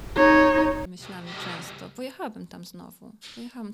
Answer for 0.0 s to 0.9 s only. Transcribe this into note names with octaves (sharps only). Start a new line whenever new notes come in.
D#4 C#5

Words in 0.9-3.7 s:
myślami często. Pojechałabym tam znowu. Pojechałabym